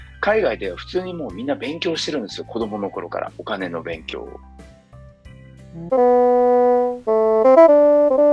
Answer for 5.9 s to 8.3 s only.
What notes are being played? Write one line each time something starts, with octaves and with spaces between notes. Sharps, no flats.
C4
B3
A3
C4
E4
D4
C4
D4